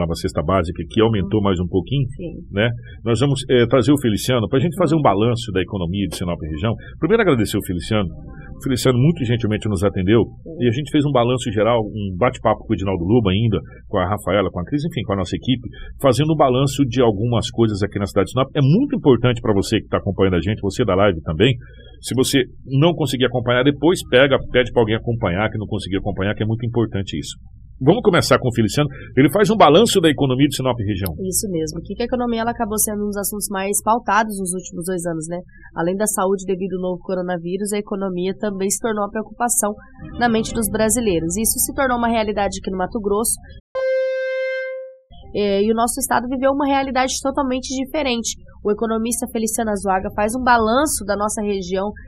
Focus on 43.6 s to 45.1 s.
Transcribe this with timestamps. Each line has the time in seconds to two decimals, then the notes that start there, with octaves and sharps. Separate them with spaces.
43.75 C5